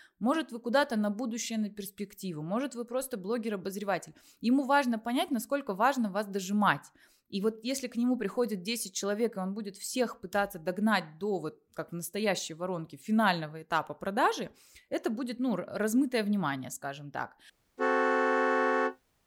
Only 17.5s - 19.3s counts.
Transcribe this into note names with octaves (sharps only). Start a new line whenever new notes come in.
C4 F#4 A4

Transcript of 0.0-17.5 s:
Может, вы куда-то на будущее, на перспективу. Может, вы просто блогер-обозреватель. Ему важно понять, насколько важно вас дожимать. И вот если к нему приходит 10 человек, и он будет всех пытаться догнать до, вот как в настоящей воронке, финального этапа продажи, это будет, ну, размытое внимание, скажем так.